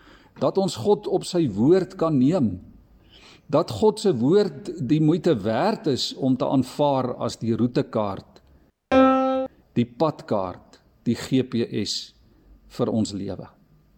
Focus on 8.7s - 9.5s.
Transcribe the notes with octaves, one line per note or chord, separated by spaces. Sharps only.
C4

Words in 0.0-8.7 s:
Dat ons God op sy woord kan neem. Dat God se woord die moeite werd is om te aanvaar as die roetekaart,